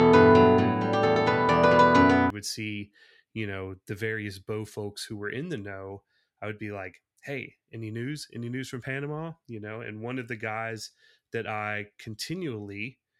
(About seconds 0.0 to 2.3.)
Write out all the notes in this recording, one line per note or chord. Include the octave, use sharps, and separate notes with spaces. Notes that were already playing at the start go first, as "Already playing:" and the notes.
Already playing: E2 B2 A4
G2 B4
F#3
A2
G3
G4
E2 A4
A4
B2 B4
E2 D5
B4
B2
B4
F#2 B4
B3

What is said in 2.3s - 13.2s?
would see you know the various bow folks who were in the know i would be like hey any news any news from panama you know and one of the guys that i continually